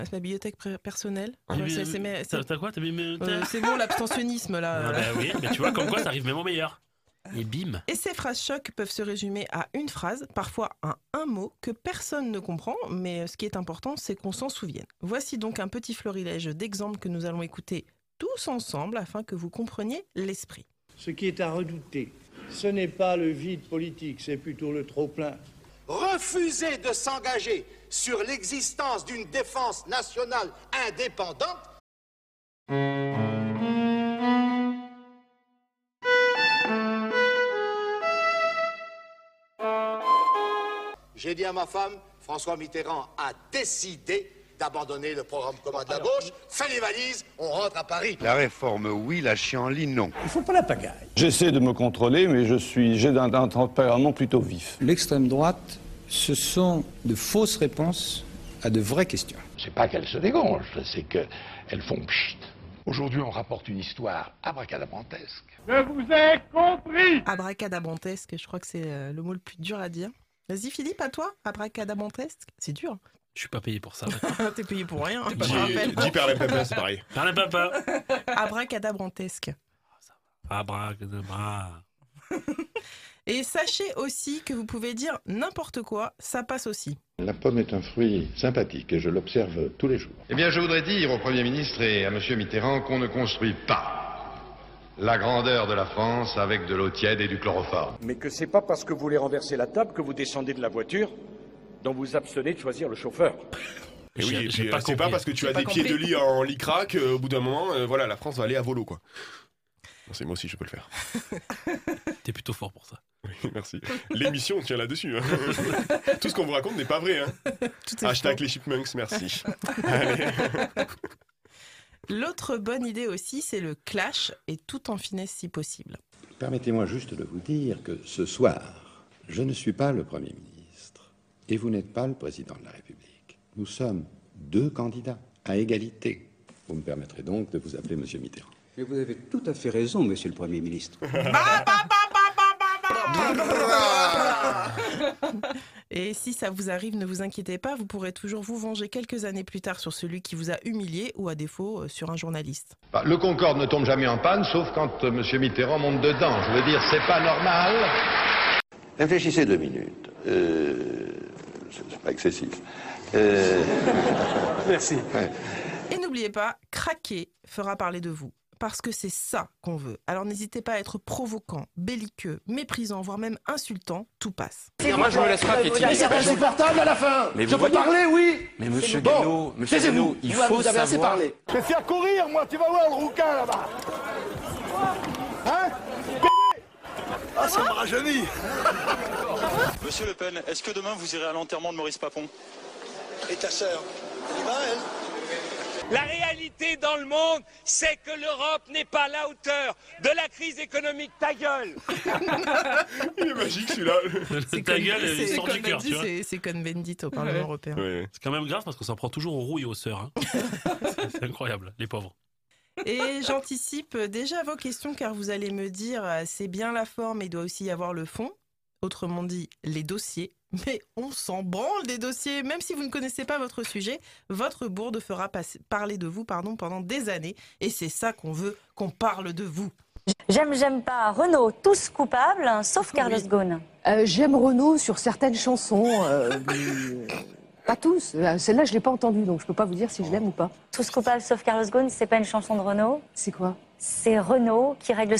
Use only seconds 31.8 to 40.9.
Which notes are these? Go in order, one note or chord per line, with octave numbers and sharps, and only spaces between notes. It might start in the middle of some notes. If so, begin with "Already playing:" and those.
C#3
A2
A#3
B3
B4
A5
A3
B4
G#4
E5
A3
C6
G#4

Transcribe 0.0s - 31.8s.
bibliothèque personnelle. Ah, T'as quoi mes- euh, c'est bon, l'abstentionnisme là. Ah bah oui, mais tu vois, comme quoi ça arrive même au meilleur. Et bim. Et ces phrases choc peuvent se résumer à une phrase, parfois à un mot que personne ne comprend, mais ce qui est important, c'est qu'on s'en souvienne. Voici donc un petit florilège d'exemples que nous allons écouter tous ensemble afin que vous compreniez l'esprit. Ce qui est à redouter, ce n'est pas le vide politique, c'est plutôt le trop-plein. refuser de s'engager sur l'existence d'une défense nationale indépendante,